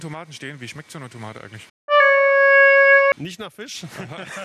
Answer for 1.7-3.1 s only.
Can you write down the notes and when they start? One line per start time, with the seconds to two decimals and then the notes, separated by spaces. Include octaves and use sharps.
1.90 D5
2.00 C#5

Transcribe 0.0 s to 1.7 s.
Tomaten stehen. Wie schmeckt so eine Tomate eigentlich?